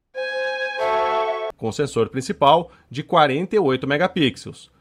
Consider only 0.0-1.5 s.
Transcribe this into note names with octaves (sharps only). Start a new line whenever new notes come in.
C5 G#5
F#4 A4 E5 C#6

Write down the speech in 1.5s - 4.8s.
com sensor principal de 48 megapixels.